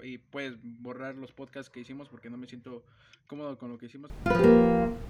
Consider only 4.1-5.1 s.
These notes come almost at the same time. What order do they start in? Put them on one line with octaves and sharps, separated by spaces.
F4 B4 F3 G4 A#3